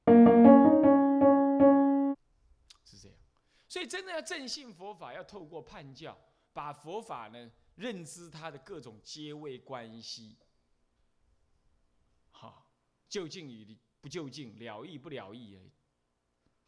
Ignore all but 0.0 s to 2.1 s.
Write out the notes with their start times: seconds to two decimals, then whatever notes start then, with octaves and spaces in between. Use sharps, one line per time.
0.07 A#3
0.26 A#3
0.44 C#4
0.65 D#4
0.83 C#4
1.21 C#4
1.60 C#4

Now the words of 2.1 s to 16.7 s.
是这样。所以，真的要正信佛法，要透过判教，把佛法呢认知它的各种阶位关系，好，就近与不就近，了义不了义，